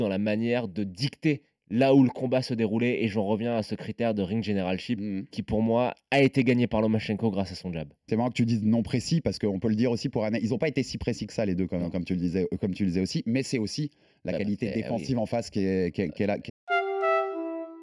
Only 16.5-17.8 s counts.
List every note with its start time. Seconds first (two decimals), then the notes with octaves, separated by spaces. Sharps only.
16.70 G4 F5
17.02 E5
17.34 E4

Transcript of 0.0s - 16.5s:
dans la manière de dicter là où le combat se déroulait. Et j'en reviens à ce critère de ring generalship Mhm. qui, pour moi, a été gagné par Lomachenko grâce à son jab. C'est marrant que tu dises non précis parce qu'on peut le dire aussi pour Anet. Ils n'ont pas été si précis que ça les deux comme, tu le disais, euh, comme tu le disais aussi. Mais c'est aussi la Bah, qualité bah, défensive en face qui est, qui est- qui est là, qui